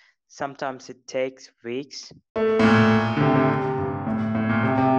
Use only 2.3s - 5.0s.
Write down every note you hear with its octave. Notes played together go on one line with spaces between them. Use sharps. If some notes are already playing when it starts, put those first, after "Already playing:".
A3
A2
A#2
D3
C3
C3
C3
G2
A2
A2
A#2
C3
C3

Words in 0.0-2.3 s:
sometimes it takes weeks,